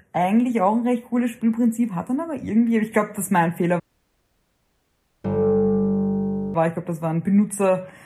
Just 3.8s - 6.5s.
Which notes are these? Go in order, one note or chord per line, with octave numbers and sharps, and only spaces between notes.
G1 G3